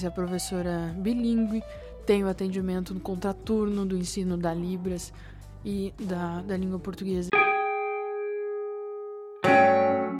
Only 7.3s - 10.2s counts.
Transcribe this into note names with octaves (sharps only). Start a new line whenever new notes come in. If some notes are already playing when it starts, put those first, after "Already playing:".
G#4 G5
G2 F#3 A3 C#4 C#5 G5